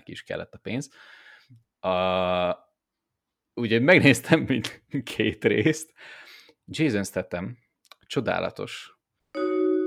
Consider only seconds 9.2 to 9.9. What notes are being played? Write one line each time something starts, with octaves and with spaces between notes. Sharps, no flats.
D#4 F#4 C#5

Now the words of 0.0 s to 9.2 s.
neki is kellett a pénz. A, ugye megnéztem mind két részt. Jason Statham csodálatos